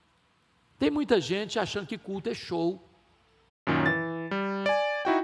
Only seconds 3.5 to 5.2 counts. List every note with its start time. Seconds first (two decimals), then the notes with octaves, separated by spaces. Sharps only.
3.67 F#2 A#2 D#3 C#4
3.86 E3 A6
4.31 G3
4.66 D5 G#5
5.05 D#4 E4 F#4 G5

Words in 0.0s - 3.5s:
Tem muita gente achando que culto é show,